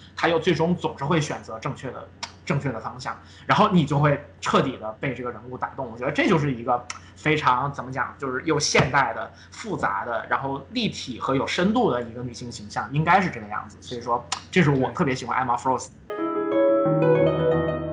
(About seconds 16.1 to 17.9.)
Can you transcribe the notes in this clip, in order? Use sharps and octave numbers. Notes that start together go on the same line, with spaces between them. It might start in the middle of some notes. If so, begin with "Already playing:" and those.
Already playing: G#4 D#5
E4
G#4
E4 C#5
E4
D#3
B2 B4
E2 C#5
D#5
E2 B4
E2 D#5
D#5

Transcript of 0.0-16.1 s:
他又最终总是会选择正确的、正确的方向，然后你就会彻底的被这个人物打动。我觉得这就是一个非常怎么讲，就是又现代的、复杂的，然后立体和有深度的一个女性形象，应该是这个样子。所以说，这是我特别喜欢 Emma Frost